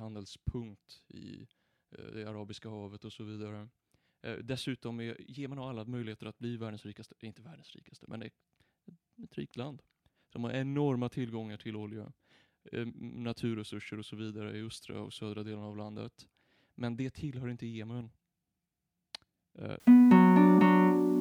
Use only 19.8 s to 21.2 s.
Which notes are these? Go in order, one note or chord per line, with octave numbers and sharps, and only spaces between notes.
B3
F#3
D4
F#3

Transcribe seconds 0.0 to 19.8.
handelspunkt i eh, det arabiska havet och så vidare. Eh, dessutom är Jemen har alla möjligheter att bli världens rikaste, inte världens rikaste, men ett, ett rikt land. De har enorma tillgångar till olja, eh, naturresurser och så vidare i östra och södra delen av landet. Men det tillhör inte Jemen. Eh,